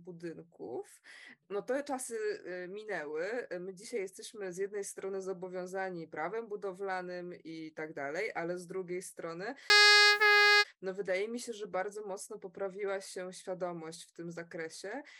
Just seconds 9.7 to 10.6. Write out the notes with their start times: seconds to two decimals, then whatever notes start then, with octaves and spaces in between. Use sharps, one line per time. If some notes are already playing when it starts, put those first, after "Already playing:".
Already playing: G#4
10.22 G#4